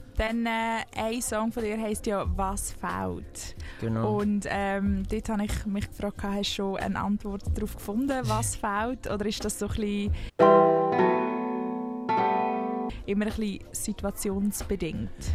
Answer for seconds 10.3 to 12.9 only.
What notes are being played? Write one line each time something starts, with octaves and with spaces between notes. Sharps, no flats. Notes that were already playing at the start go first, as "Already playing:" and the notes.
E3 G3 B4 E5 G5 C6
B3
F#3 A3
A3
G3 B3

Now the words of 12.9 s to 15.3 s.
immer ein bisschen situationsbedingt?